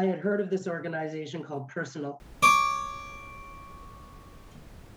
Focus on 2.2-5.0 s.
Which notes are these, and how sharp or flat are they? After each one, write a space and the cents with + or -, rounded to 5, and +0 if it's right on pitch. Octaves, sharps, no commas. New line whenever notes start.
C#5 +0 D6 +0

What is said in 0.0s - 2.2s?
I had heard of this organization called Personal